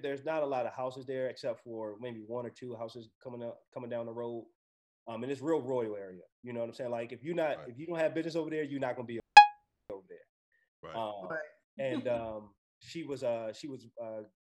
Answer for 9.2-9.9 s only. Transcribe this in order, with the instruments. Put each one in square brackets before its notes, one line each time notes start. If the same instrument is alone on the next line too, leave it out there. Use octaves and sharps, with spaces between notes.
[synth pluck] G#5